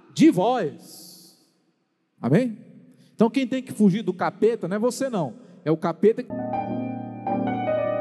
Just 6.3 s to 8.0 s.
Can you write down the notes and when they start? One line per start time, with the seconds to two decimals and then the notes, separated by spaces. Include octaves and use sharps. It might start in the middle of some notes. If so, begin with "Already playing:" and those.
Already playing: A#2 G3 C4 D#5 A5
6.39 F#5
6.53 G5
6.67 A#2 G3 C4
7.27 A#2 G3 C4 G5
7.47 F#5
7.67 D#5
7.77 D5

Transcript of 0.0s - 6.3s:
de vós. Amém? Então quem tem que fugir do capeta não é você não, é o capeta que